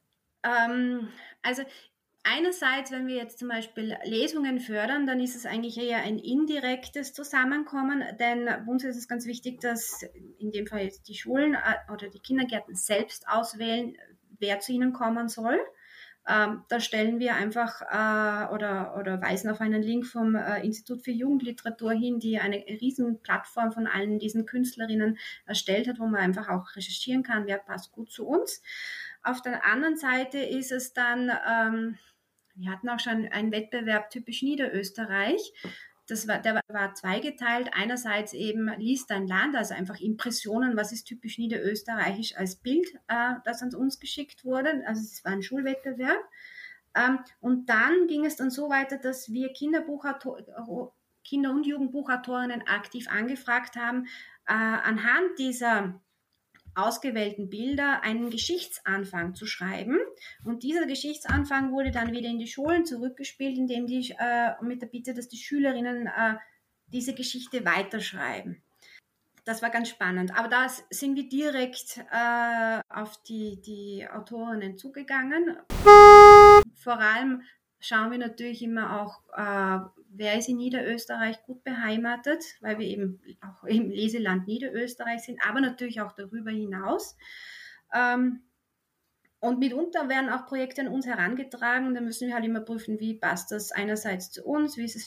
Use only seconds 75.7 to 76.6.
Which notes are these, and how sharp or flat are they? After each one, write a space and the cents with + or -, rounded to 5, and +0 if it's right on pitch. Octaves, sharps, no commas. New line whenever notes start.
G#4 -10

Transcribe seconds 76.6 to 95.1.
Vor allem schauen wir natürlich immer auch, äh, wer ist in Niederösterreich gut beheimatet, weil wir eben auch im Leseland Niederösterreich sind, aber natürlich auch darüber hinaus. Ähm, und mitunter werden auch Projekte an uns herangetragen. Da müssen wir halt immer prüfen, wie passt das einerseits zu uns, wie ist es